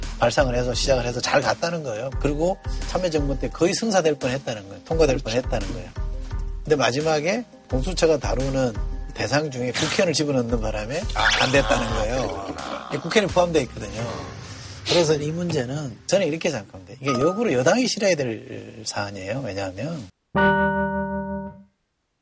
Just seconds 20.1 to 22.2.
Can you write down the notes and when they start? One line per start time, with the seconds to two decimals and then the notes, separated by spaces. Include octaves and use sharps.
20.35 D#2 G3 D5 A#5 F#6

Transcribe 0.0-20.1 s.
발상을 해서 시작을 해서 잘 갔다는 거예요. 그리고 참여정부 때 거의 승사될 뻔 했다는 거예요. 통과될 뻔 했다는 거예요. 근데 마지막에 공수처가 다루는 대상 중에 국회의원을 집어넣는 바람에 안 됐다는 거예요. 이 국회의원이 포함되어 있거든요. 그래서 이 문제는 저는 이렇게 생각합니다. 이게 역으로 여당이 실어야 될 사안이에요. 왜냐하면